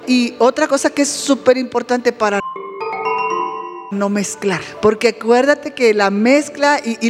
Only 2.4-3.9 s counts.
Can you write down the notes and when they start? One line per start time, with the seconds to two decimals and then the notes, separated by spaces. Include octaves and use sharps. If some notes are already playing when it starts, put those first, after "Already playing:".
Already playing: C6
2.56 G4
2.81 A4 A5
2.93 G5
3.05 A4 B5
3.18 B5
3.30 F4 C6